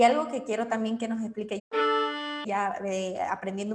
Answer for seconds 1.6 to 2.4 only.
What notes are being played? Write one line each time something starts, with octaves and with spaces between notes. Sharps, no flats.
D4 A4